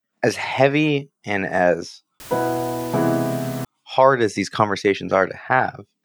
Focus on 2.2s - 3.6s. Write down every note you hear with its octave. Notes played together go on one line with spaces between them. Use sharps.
B2 B3 E4 B4
C3 E3 G#3 B3 E4